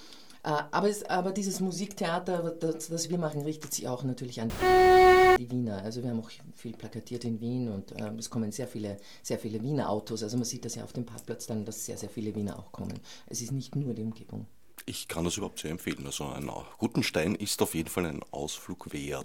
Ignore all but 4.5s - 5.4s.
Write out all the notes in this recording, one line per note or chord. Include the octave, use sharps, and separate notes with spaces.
F#4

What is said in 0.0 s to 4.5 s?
Äh, aber, es, aber dieses Musiktheater, das, das, wir machen, richtet sich auch natürlich an